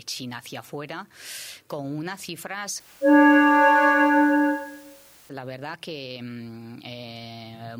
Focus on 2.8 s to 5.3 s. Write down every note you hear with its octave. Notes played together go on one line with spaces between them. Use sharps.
D4 C#5